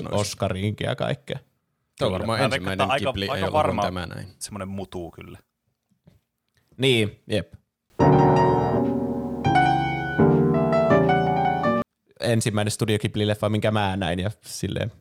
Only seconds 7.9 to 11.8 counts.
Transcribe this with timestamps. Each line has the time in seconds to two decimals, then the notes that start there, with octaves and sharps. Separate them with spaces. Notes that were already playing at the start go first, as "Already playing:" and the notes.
7.99 E1 D2 D3 F#3 C#4 A#5
8.12 G5
8.18 A#5
8.36 A#5
8.73 B2 G3 A#3 C#4
9.45 C#2 C#3 E3 G5
9.55 F#5
9.65 G5
10.18 E2 D3 G3 A#3
10.54 E5
10.72 E5
10.90 E2 C#3 G3 C#4 D5
11.09 F#5
11.27 F#5
11.36 G5
11.45 F#5
11.63 A#2 F#3 D5